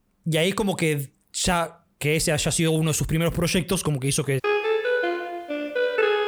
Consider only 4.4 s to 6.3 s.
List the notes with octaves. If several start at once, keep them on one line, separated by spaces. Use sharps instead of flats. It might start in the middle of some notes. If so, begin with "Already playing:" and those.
G#4
A4
B4
F4
D4
B4
A4
G#4